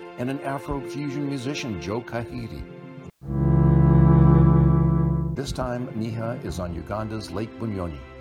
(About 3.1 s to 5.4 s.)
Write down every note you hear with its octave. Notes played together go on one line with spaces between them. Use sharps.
C#2 E3